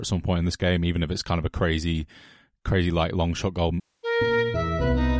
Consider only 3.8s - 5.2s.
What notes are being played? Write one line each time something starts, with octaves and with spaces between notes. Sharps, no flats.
A#4
A#2
E2 E5
C2 B3 B4
D#4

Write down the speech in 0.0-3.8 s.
at some point in this game, even if it's kind of a crazy crazy like long shot goal.